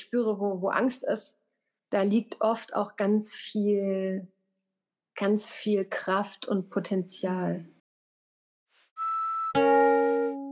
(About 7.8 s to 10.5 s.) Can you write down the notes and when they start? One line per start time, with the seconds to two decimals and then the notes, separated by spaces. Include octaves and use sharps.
8.98 E6
9.55 C#4 A#4